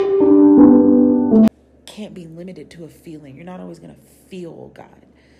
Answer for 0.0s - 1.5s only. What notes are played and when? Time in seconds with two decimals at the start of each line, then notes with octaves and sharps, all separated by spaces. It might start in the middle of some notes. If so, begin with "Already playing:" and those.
Already playing: G4
0.20 D4
0.57 B3
1.31 A3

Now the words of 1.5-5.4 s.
can't be limited to a feeling. You're not always going to feel God.